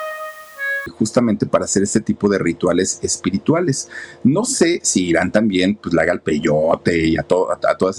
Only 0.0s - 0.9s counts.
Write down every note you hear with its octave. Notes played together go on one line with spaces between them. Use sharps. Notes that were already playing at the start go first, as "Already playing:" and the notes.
Already playing: D#5
C#5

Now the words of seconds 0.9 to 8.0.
justamente para hacer este tipo de rituales espirituales. No sé si irán también, pues, la haga el peyote y a, to, a, todas